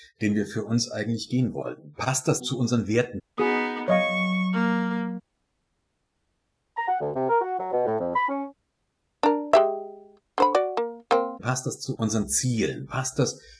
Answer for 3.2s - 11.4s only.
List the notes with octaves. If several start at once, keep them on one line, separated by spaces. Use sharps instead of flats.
B3 D#4 F#4 G#4 D#6
F#3 C#5 D#5 F5 C#6
A#3
A#5
F#5
D2
C3
A#4
F#4
F#3
B2
A2
F2
B5
C#4
D4 A#4
G#3 G4 E5
D3 C5 B5
F#4 D5
A#3
A#3 C4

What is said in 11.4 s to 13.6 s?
Passt das zu unseren Zielen? Passt das